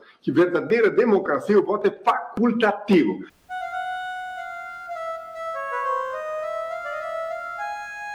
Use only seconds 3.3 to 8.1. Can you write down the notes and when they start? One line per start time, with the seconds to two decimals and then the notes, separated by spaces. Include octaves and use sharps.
3.50 F#5
3.61 F5
3.72 F#5
4.37 F5
4.90 F5
4.95 E5
5.35 E5
5.55 C#5
5.72 B4
5.84 C5
6.13 D#5
6.42 E5
6.70 F5
6.85 D5
6.92 D#5
7.00 E5
7.29 F5
7.58 G#5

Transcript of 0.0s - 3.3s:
que verdadeira democracia, o voto é facultativo.